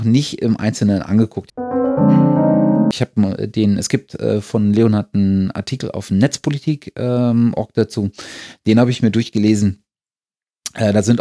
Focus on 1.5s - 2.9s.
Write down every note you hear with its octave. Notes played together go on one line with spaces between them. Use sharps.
B3
C4
C#4
D3 F3 G#3 C4 D4
C#4 D#4
A3